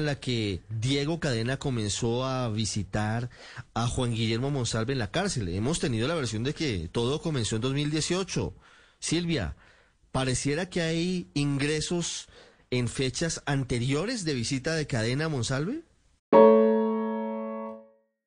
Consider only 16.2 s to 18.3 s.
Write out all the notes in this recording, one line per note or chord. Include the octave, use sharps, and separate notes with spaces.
A3 C#5 A#5